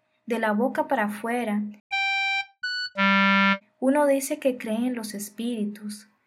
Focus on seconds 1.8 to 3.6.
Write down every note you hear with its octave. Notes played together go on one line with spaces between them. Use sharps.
G5
F#6
G3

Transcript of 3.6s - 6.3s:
uno dice que cree en los espíritus,